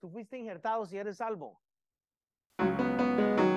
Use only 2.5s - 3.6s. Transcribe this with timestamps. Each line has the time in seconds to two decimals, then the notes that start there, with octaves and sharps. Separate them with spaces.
2.59 C#2 C#3 F#3
2.79 B3
2.99 B3
3.18 G#3
3.37 D#3 F#3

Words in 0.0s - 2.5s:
tú fuiste injertado si eres salvo.